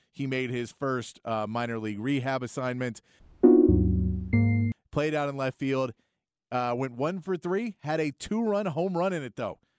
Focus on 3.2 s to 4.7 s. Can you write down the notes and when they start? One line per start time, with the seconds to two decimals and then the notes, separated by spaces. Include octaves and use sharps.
3.43 B3 C4 D4 D#4 F4 F#4
3.69 D2 G2 F#3
4.33 G#2 A#3 C7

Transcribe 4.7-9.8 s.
played out in left field, uh, went one for three, had a two run home run in it, though.